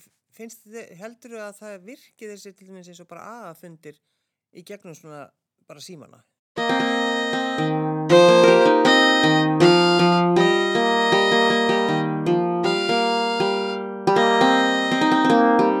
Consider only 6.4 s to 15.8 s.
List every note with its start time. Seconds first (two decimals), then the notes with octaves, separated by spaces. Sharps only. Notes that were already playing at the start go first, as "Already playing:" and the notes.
6.57 A#3 D#5
6.69 C4
6.80 A#3
7.33 C4
7.58 D#3
8.09 F3 C5
8.28 A#3
8.43 G4 A#4
8.66 D#4
8.84 C4 D#5
9.23 D#3
9.60 F3 F5
9.99 F3
10.36 G3 D#5
10.75 A#3
11.12 G3
11.32 A#3
11.50 A#3
11.69 G3
11.89 D#3
12.26 F3
12.64 G3 F5
12.89 A#3
13.40 G3
14.07 G3
14.16 A#3 D#5
14.41 C4
14.92 C4
15.01 D#4
15.11 C4
15.24 C4
15.30 A#3
15.59 G3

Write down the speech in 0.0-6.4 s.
finnst þið, heldur þið að það virki þessi til dæmis eins og bara aðafundir í gegnum svona bara símana